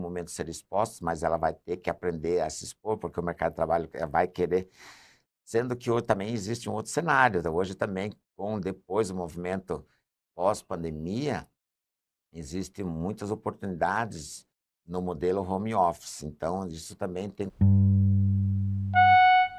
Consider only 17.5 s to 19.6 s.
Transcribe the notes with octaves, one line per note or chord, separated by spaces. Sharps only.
G2
F#5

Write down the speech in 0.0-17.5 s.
momento ser exposta, mas ela vai ter que aprender a se expor, porque o mercado de trabalho eh, vai querer. Sendo que hoje também existe um outro cenário. Então, hoje também, com depois do movimento pós-pandemia, existem muitas oportunidades no modelo home office. Então, isso também tem